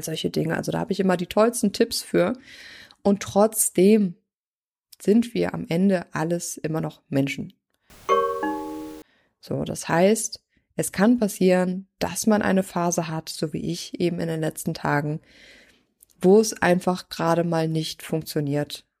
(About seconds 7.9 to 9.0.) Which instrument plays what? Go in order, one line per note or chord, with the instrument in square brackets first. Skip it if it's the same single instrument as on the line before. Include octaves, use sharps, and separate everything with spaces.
[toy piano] G4 A#4 C#5 C#6
D#4